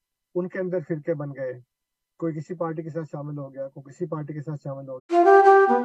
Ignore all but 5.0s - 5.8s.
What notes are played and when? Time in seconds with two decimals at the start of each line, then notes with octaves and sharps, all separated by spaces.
5.11 F4
5.25 G4
5.44 G4
5.69 B3